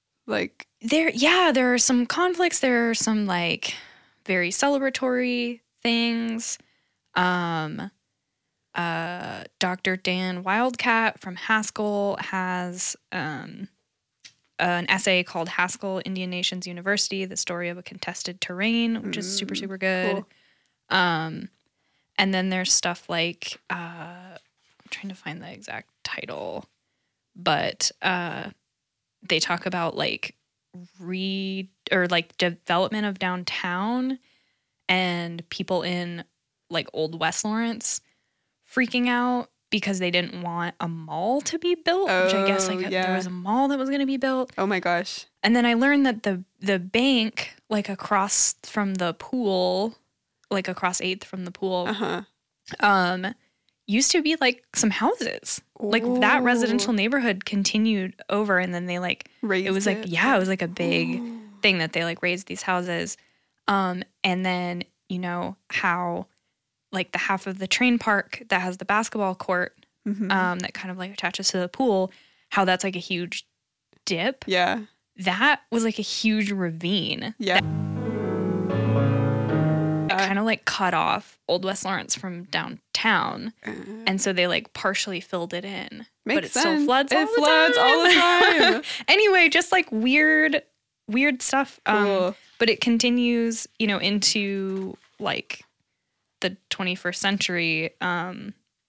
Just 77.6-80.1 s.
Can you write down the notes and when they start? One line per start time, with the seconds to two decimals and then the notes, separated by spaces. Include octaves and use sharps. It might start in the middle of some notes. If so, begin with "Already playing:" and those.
Already playing: G#2 D#3
77.96 B3
78.05 A3
78.13 G#3
78.22 F#3
78.30 E3
78.70 A2 C#4
78.83 B3
78.96 C#3 C#4
79.49 G#2 D#3 D#4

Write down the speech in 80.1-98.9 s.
that kind of like cut off Old West Lawrence from downtown. Uh, And so they like partially filled it in. Makes but it still sense. floods It all the floods all the time. time. anyway, just like weird, weird stuff. Um, but it continues, you know, into like the 21st century, um,